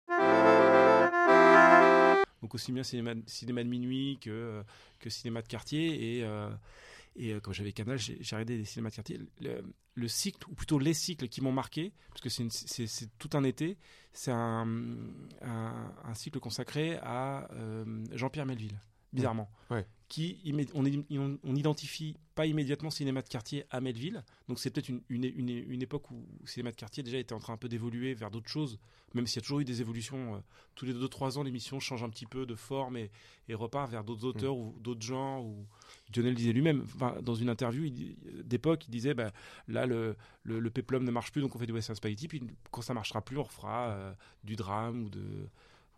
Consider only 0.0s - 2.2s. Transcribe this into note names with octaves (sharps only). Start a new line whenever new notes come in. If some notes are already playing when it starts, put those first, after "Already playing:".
F4
A2 F3 C4 E4 G4
A4
A4
G4
G4
A4
F4
F4
F3 C4 E4 G4
F4
F4
G4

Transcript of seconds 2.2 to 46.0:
Donc aussi bien cinéma, cinéma de minuit que, que cinéma de quartier. Et, euh, euh, quand j'avais Canal, j'ai regardé des cinémas de quartier. Le, le cycle, ou plutôt les cycles qui m'ont marqué, parce que c'est tout un été, c'est un, cycle consacré à euh, Jean-Pierre Melville, bizarrement. Qui on, on, identifie pas immédiatement cinéma de quartier à Melville. Donc c'est peut-être une, une, une, époque où le cinéma de quartier déjà était en train un peu d'évoluer vers d'autres choses, même s'il y a toujours eu des évolutions. Euh, tous les 2-3 ans, l'émission change un petit peu de forme et, et repart vers d'autres auteurs mm. ou d'autres genres. Ou... Lionel disait lui-même, dans une interview d'époque, il disait bah, là le, le, le, péplum ne marche plus, donc on fait du western spaghetti, puis quand ça marchera plus, on refera euh, du drame ou de